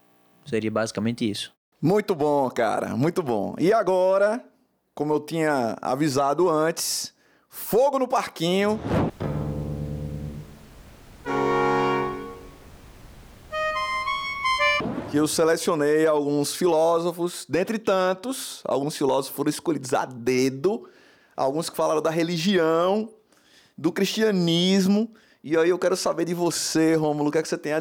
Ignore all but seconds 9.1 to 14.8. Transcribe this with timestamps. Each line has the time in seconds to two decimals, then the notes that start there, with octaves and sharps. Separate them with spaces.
9.20 G#1 D2
11.27 C#3 G#3 F#4 A#4
13.52 D#5
13.75 C6
14.06 C#6
14.44 C6
14.60 D5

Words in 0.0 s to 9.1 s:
Seria basicamente isso. Muito bom, cara, muito bom. E agora, como eu tinha avisado antes, fogo no parquinho,